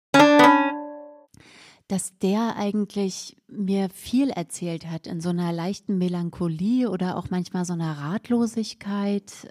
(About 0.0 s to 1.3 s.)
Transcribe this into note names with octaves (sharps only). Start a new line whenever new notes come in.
C#4
D4
B3
C#4